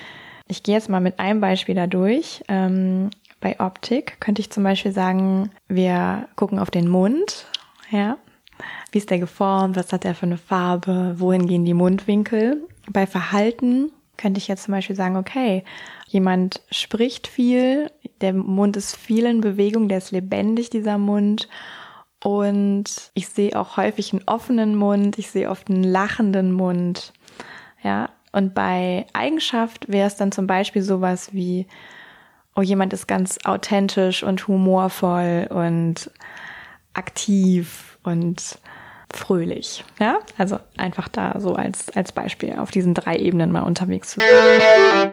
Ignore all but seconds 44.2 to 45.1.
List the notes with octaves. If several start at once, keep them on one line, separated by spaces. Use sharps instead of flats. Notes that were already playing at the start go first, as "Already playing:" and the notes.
Already playing: A3
B4
B4
A3 E5
G4
G3 E4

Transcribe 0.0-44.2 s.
Ich gehe jetzt mal mit einem Beispiel da durch. Ähm, bei Optik könnte ich zum Beispiel sagen, wir gucken auf den Mund, ja, wie ist der geformt, was hat er für eine Farbe, wohin gehen die Mundwinkel. Bei Verhalten könnte ich jetzt zum Beispiel sagen, okay, jemand spricht viel, der Mund ist viel in Bewegung, der ist lebendig, dieser Mund. Und ich sehe auch häufig einen offenen Mund, ich sehe oft einen lachenden Mund. Ja, und bei Eigenschaft wäre es dann zum Beispiel sowas wie, oh, jemand ist ganz authentisch und humorvoll und aktiv und fröhlich. Ja, also einfach da so als, als Beispiel auf diesen drei Ebenen mal unterwegs zu